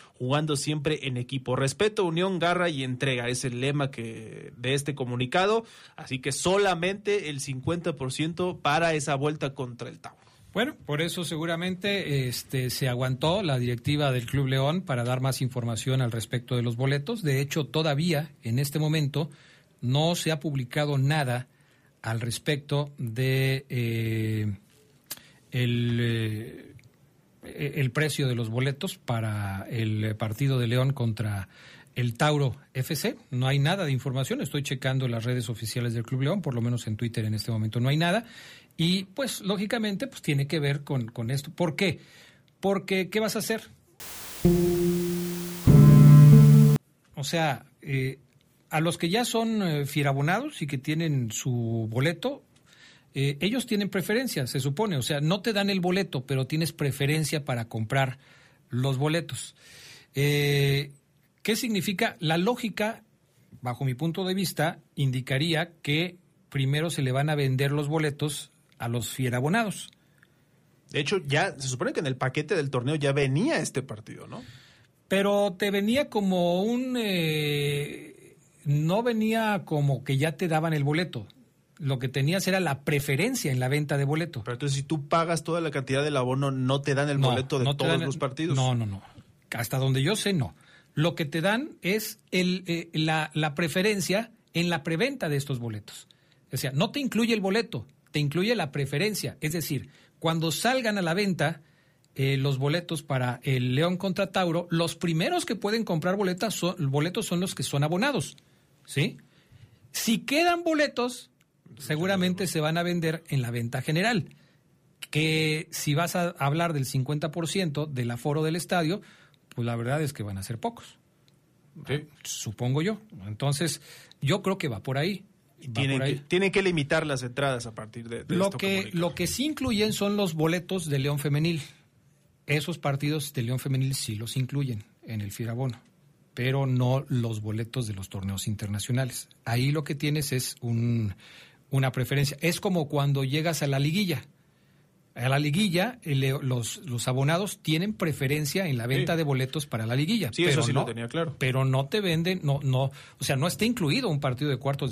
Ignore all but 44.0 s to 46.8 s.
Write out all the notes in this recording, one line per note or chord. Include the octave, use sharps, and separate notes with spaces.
F3
B2 D3 E3 G#3
A3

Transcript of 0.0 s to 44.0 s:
jugando siempre en equipo. Respeto, unión, garra y entrega es el lema que de este comunicado, así que solamente el 50% para esa vuelta contra el Tauro. Bueno, por eso seguramente este, se aguantó la directiva del Club León para dar más información al respecto de los boletos. De hecho, todavía en este momento no se ha publicado nada al respecto de eh, el, eh, el precio de los boletos para el partido de León contra el Tauro FC. No hay nada de información. Estoy checando las redes oficiales del Club León, por lo menos en Twitter en este momento no hay nada. Y pues lógicamente pues tiene que ver con, con esto. ¿Por qué? Porque ¿qué vas a hacer?